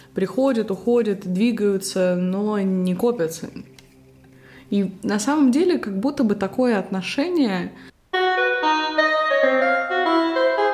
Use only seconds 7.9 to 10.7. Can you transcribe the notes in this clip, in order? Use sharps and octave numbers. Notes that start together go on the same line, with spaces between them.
F#4
B4
D#4
D#5
C#5
C4
F5
F#4
E4
C5
G#4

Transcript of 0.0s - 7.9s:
приходят, уходят, двигаются, но не копятся. И на самом деле как будто бы такое отношение